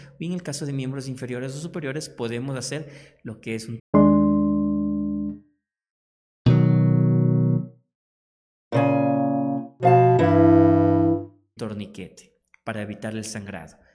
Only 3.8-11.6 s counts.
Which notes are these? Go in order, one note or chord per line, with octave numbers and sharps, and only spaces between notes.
D#2 G#3 D4 C6
B2 D#3 F#3
A#2 C#3 G#5
B2 F3 F5 A5
G2 E3 E4